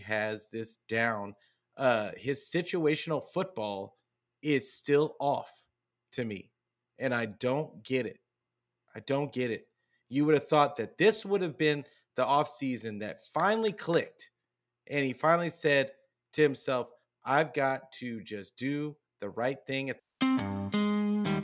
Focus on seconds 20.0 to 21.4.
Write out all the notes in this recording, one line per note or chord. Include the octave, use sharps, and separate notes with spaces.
C4
B1 G2
G#3
D#2 G3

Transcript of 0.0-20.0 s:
has this down. Uh, his situational football is still off to me, and I don't get it. I don't get it. You would have thought that this would have been the offseason that finally clicked, and he finally said to himself, I've got to just do the right thing at